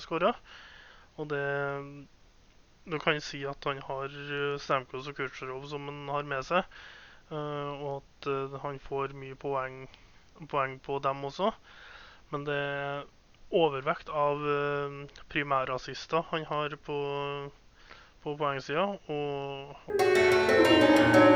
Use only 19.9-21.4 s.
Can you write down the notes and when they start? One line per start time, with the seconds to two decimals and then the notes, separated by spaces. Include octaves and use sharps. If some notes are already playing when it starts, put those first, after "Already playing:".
Already playing: G4 G#4
19.99 F#4
20.15 A3
20.32 A3
20.48 C4 A4
20.59 E4
20.65 D#4
20.70 E4
20.81 C#4 D4
20.91 D4
20.96 A#2
21.02 D#4
21.13 F#3 D4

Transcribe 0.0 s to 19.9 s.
skåra. Og det Du kan si at han har eh, Stamkos og Kutsjerov som han har med seg. Uh, og at han får mye poeng, poeng på dem også. Men det overvekt av primærrasister primærassister han har på, på poengsida, og